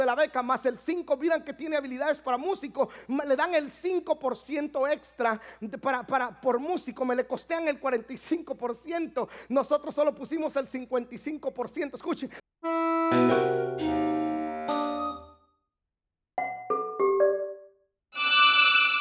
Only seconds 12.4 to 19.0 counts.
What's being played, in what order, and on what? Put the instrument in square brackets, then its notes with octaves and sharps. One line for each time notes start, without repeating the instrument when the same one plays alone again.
[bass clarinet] E4
[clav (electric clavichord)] B2 [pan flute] B4
[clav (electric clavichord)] C3 F#4 [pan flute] A#4
[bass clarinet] D#2 [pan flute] D#4
[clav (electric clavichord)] D4 [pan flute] D#6
[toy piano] F#5
A4
G4
D5
[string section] D6 E6 F#6